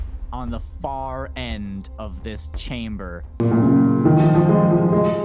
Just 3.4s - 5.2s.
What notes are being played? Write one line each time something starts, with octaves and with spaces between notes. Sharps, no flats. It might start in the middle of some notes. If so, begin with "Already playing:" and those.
Already playing: A#2
A#2
C#3
D#3
F3
F3
G#3
F3
G#3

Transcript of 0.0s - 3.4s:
on the far end of this chamber